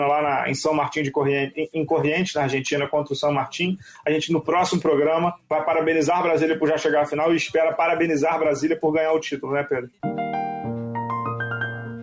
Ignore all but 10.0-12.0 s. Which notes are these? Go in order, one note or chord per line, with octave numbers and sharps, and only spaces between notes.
D#3 G3 A#3 F5
F5
G5
A#2 A#3
A#5
C6
A#2 A#3 D#6
G6
F6
G6
A#3